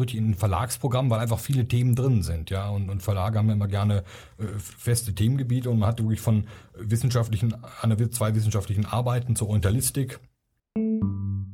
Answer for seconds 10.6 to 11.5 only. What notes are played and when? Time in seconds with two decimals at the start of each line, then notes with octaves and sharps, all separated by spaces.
10.76 A3
11.02 G2